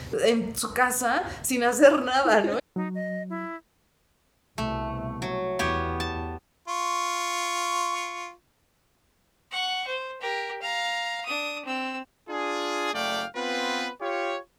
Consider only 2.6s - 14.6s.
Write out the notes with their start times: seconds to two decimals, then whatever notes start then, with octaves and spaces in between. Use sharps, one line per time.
2.76 F#3 D#4
2.95 D#5
3.30 E4
4.58 C2 B2 A3
5.22 F#3
5.59 E2 B3 G4 C#5
6.00 A5
6.68 F4 C#6
9.51 F#5 C#6
9.87 C5
10.21 G4 A#4
10.62 F5 A#5
11.26 D4 D#6
11.65 C4 E6
12.29 D4 F4 G#4
12.94 F#1 A3 D5 F5 G5
13.36 B3 C4 F4 B4
14.02 F4 G4 C#5